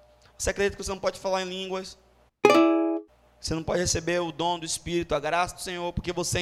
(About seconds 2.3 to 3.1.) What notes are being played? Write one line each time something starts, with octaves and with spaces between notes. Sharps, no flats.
E4 G#4 D5